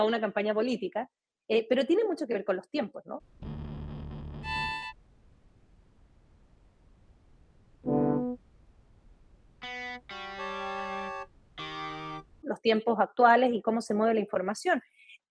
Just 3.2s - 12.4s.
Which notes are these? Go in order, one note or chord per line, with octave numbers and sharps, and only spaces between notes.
D#1 D2
A5 B5
C2 D3 B3
B3
G3 F#4
G4 C#5 A5
D#3 G4 D6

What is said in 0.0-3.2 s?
toda una campaña política, eh, pero tiene mucho que ver con los tiempos, ¿no?